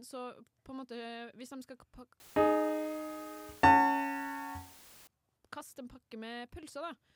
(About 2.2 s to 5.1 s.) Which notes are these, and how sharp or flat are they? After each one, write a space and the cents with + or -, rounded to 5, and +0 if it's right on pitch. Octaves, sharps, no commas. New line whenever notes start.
D#4 -15 G#4 +15
C#4 +0 F#5 +0 A5 +40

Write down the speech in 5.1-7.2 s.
kaste en pakke med pølser, da,